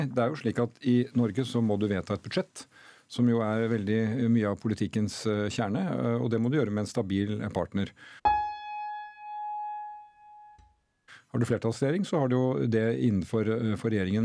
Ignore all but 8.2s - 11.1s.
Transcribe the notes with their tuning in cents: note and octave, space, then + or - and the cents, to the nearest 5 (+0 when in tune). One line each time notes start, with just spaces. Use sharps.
G#5 +15